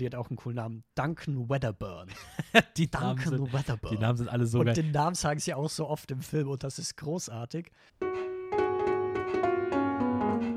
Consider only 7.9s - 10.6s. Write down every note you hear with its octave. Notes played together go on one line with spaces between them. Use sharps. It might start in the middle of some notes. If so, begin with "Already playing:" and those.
F#4
G#4
F#4
G#4
F#4
F#4
F#4
F4
C#4
B3
G#3
A#3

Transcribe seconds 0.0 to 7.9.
Die hat auch einen coolen Namen. Duncan Wedderburn. Die Namen, Duncan sind, Wedderburn. die Namen sind alle so und geil. den Namen sagen sie auch so oft im Film und das ist großartig.